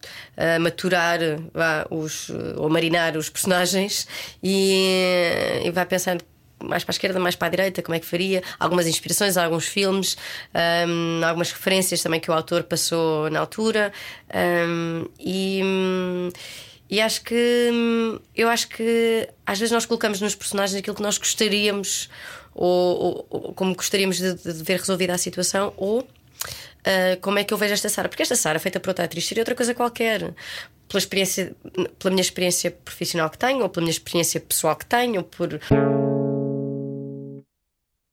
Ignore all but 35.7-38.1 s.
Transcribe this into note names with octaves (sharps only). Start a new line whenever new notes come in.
C#3 A3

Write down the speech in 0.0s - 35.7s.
a maturar vá, os, ou marinar os personagens e, e vai pensando mais para a esquerda, mais para a direita, como é que faria. Algumas inspirações, alguns filmes, hum, algumas referências também que o autor passou na altura. hum, e. hum, e acho que hum, eu acho que às vezes nós colocamos nos personagens aquilo que nós gostaríamos ou, ou- ou como gostaríamos de, de ver resolvida a situação ou uh, como é que eu vejo esta Sara? Porque esta Sara, feita por outra atriz, seria outra coisa qualquer. Pela, experiência, pela minha experiência profissional que tenho, ou pela minha experiência pessoal que tenho, ou, por,